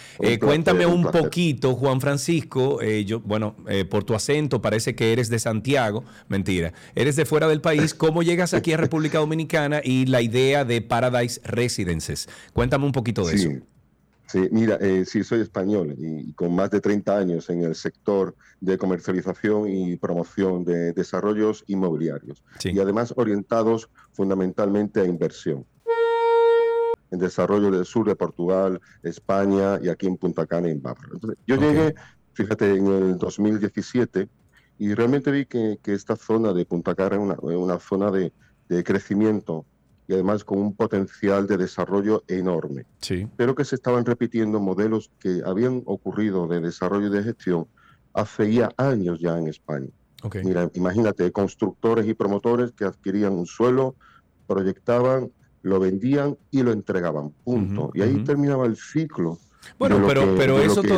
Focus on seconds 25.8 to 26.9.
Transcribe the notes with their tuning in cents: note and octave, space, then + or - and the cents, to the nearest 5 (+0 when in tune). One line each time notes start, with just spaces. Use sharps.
A#4 -10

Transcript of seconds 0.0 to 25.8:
Eh, cuéntame un poquito, Juan Francisco, eh, yo, bueno, eh, por tu acento parece que eres de Santiago, mentira, eres de fuera del país, ¿cómo llegas aquí a República Dominicana y la idea de Paradise Residences? Cuéntame un poquito de eso. Sí, mira, eh, sí, soy español y, con más de 30 años en el sector de comercialización y promoción de desarrollos inmobiliarios. Y además orientados fundamentalmente a inversión